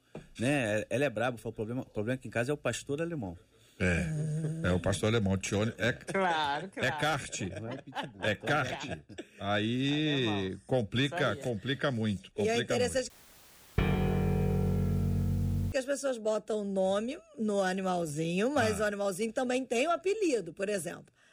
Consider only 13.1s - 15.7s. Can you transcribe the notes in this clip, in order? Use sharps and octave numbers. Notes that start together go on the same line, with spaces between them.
F#1 D3